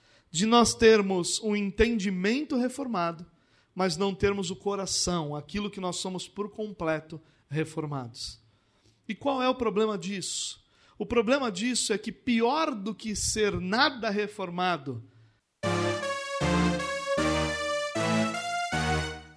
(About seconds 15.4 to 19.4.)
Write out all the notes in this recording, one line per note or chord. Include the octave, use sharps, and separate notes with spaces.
G#2 F3 D5
C#5
D#2 D3 F3 C5
C#5
D#2 D#3 D5
A2 E3 E5
F5
D#2 D#3 F#5